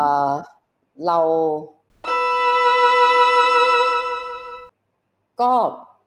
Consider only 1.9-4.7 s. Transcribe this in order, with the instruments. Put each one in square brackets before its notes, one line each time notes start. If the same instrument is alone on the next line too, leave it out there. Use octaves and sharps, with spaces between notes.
[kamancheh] B4 E6